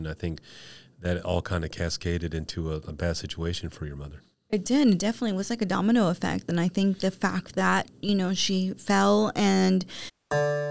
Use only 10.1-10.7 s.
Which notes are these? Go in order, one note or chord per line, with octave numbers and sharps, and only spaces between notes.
D3